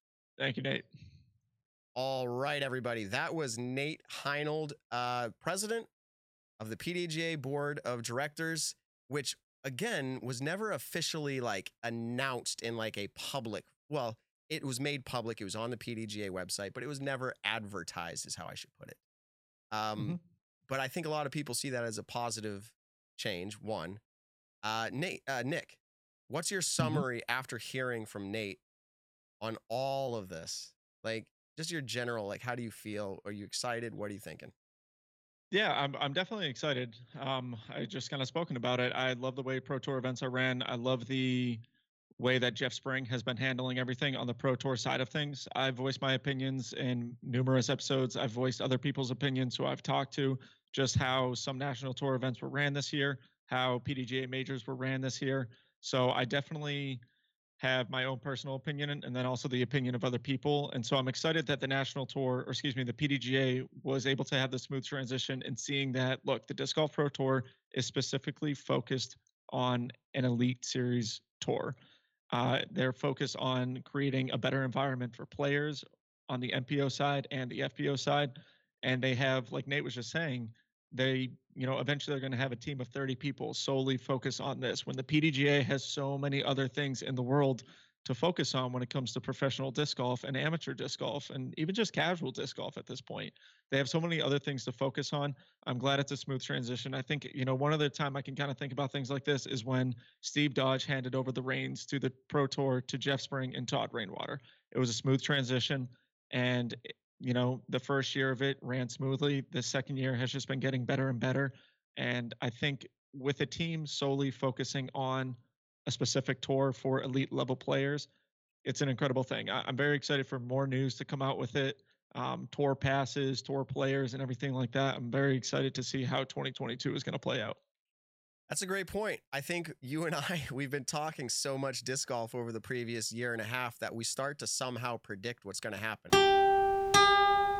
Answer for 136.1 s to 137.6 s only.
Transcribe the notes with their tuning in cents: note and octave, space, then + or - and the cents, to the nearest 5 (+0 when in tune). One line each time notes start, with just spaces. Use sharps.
G4 +0
G4 +45